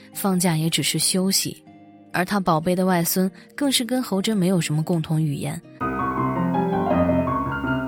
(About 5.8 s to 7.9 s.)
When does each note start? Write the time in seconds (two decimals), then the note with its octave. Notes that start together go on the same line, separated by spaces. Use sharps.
5.81 C2 D#6
5.99 C2 C#6
6.11 C#6
6.17 C3 C6
6.36 F3 A#5
6.54 G3 G#5
6.72 G1 G5
6.86 F5
6.90 F2 D#5
7.09 C3 D#5
7.27 C#2 C#6
7.45 C#2
7.52 F6
7.64 C3 F6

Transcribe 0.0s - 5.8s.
放假也只是休息，而他宝贝的外孙更是跟侯珍没有什么共同语言，